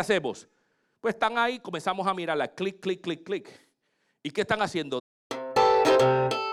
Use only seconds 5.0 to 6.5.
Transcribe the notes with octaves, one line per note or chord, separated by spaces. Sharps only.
C3
G2 G4 A4 B4 C#5 A5
C#4 D#4 E4 G4 G#4 C5
D2 C3 G3
A4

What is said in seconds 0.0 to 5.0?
hacemos? Pues están ahí, comenzamos a mirarla, clic, clic, clic, clic. ¿Y qué están haciendo?